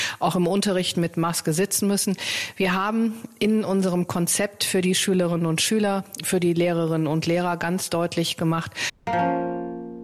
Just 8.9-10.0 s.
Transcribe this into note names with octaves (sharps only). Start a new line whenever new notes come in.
A#3
F3
C#4